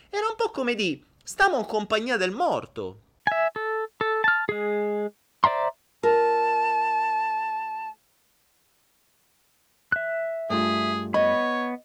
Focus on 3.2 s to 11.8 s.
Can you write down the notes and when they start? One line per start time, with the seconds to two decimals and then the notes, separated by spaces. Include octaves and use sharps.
3.27 E5 G#5
3.56 A4
4.01 A4
4.24 A5 F6
4.49 G#3 G#4
5.44 C5 D5 E5 A#5 C6
6.03 A3 F4 A#4 A5
9.92 E5 F#6
10.50 G2 A3 F4 G#4
11.14 B3 C#5 D#5 B5